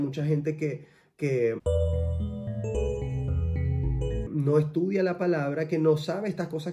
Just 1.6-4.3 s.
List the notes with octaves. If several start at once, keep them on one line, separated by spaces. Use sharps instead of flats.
E2 B4 D5
B2
G#3
A2
A4
C2 G#4 B4
C3
E2
C3
A1
G#4 B4
A2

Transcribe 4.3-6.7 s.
no estudia la palabra, que no sabe estas cosas